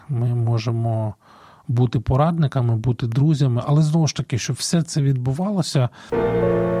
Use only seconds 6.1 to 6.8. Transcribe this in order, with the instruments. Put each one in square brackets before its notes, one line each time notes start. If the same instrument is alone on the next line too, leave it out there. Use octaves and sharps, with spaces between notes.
[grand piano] A#1 A#2 F3 A3 [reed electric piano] A#4
[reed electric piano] C#5